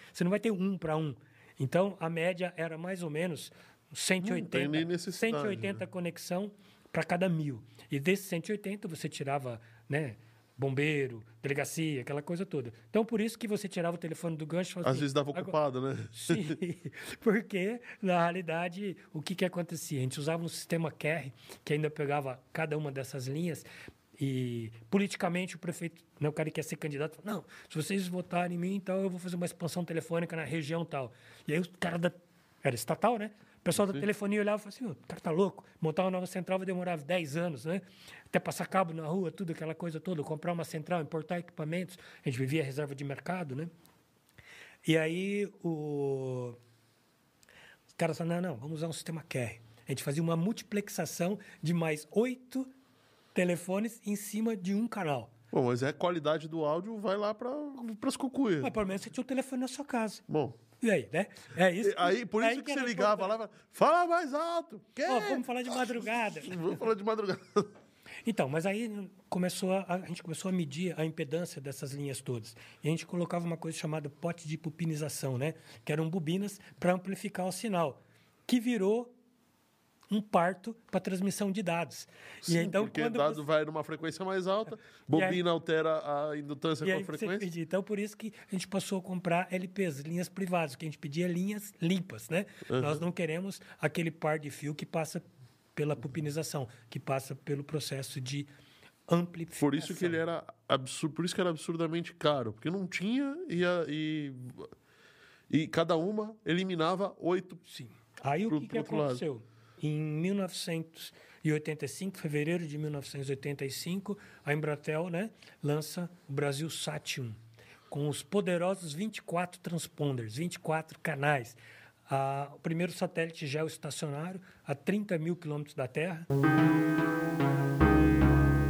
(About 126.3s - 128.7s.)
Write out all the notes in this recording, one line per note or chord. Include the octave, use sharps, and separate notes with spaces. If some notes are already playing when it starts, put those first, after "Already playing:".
Already playing: C#3
D#3
E3
E3
C#3
C#2 D#3
C#2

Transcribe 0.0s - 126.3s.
Você não vai ter um para um. Então, a média era mais ou menos 180, tem nem necessidade, 180 conexão para cada mil. E desses 180, você tirava, né? Bombeiro, delegacia, aquela coisa toda. Então, por isso que você tirava o telefone do gancho Às assim, vezes dava "Agora- ocupado, né? Sim, porque na realidade o que, que acontecia? A gente usava um sistema QR que ainda pegava cada uma dessas linhas e politicamente o prefeito, né, o cara que quer ser candidato, falou, não, se vocês votarem em mim, então eu vou fazer uma expansão telefônica na região tal. E aí os caras da... Era estatal, né? O pessoal da telefonia olhava e falava assim, o cara tá louco, montar uma nova central vai demorar 10 anos, né? Até passar cabo na rua, tudo aquela coisa toda, comprar uma central, importar equipamentos. A gente vivia reserva de mercado, né? E aí o... os caras falaram, não, não, vamos usar um sistema QR. A gente fazia uma multiplexação de mais oito telefones em cima de um canal. Bom, mas é a qualidade do áudio vai lá para as cucuias. Mas pelo menos você tinha o telefone na sua casa. Bom, E aí, né? É isso. e- aí por isso que, você era ligava lá, importante. e falava, fala mais alto. Que? Ó, vamos falar de madrugada. Vamos falar de madrugada. Então, mas aí começou a, a gente começou a medir a impedância dessas linhas todas. E a gente colocava uma coisa chamada pote de pupinização, né? Que eram bobinas para amplificar o sinal, que virou um parto para transmissão de dados. Sim, e então porque quando o dado você- vai numa frequência mais alta, bobina altera a indutância e com aí a frequência. Então, por isso que a gente passou a comprar LPs, linhas privadas, que a gente pedia linhas limpas, né? Nós não queremos aquele par de fio que passa pela pupinização, que passa pelo processo de amplificação. Por isso que ele era absurdo, por isso que era absurdamente caro, porque não tinha e, a- e, e cada uma eliminava oito. Sim. Aí Pro- o que, que outro lado. Em 1985, fevereiro de 1985, a Embratel né, lança o Brasil Sat 1, com os poderosos 24 transponders, 24 canais. O primeiro satélite geoestacionário a 30 mil quilômetros da Terra.